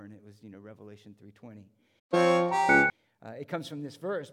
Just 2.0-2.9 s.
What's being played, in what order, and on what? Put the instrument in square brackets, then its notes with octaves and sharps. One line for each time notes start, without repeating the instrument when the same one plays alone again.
[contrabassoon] F3 [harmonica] C4 C#5
[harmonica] G4 [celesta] A#5
[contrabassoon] C#2 [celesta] G#5 F#6 C#7